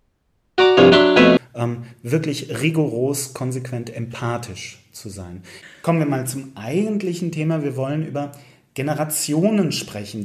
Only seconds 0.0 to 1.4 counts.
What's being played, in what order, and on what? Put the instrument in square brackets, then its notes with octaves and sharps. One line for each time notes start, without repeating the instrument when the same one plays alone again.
[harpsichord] F#4 D5 A#5 D6
C2 G2 F3 C#5
F#3 D4 D5 E5 A5 C6
F2 B2 A3 B4 C#5 E5